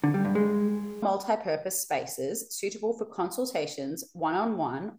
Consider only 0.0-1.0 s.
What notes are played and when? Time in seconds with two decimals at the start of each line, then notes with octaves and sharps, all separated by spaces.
0.04 D3
0.14 G3
0.25 G2
0.35 G#3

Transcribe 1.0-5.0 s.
multi-purpose spaces suitable for consultations, one-on-one